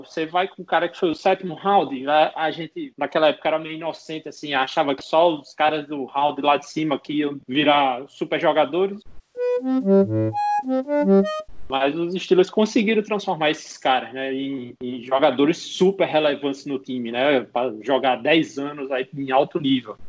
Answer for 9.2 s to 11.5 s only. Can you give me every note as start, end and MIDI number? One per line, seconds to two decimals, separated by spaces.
9.37 9.56 71
9.61 9.78 60
9.83 10.01 55
10.03 10.28 45
10.35 10.58 80
10.65 10.80 60
10.86 11.02 62
11.03 11.19 55
11.23 11.39 75